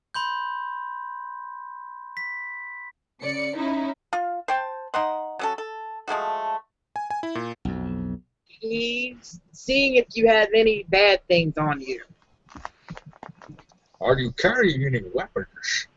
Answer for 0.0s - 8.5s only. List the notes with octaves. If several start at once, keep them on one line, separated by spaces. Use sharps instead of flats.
B5 C6 G6
B6
C#3 D5 C#7
C#4 D#4 E4
F4
C5 G5 A5
D#4 F#5 C6
F#3 C#4 A4
A4
F3 G#3 A3 F#4
G#5
G#5
E4
A#2
B1 F2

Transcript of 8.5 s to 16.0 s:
He's seeing if you have any bad things on you. Are you carrying any weapons?